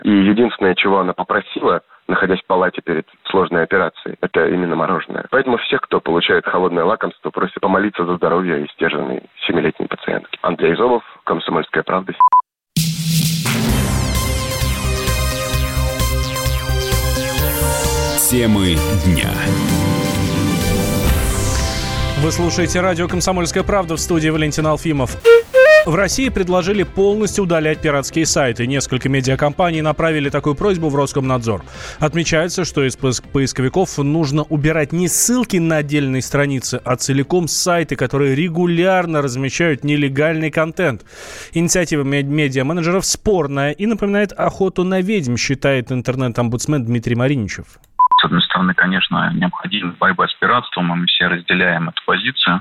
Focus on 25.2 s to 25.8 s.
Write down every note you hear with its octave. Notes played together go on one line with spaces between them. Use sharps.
A#4
C5
D#5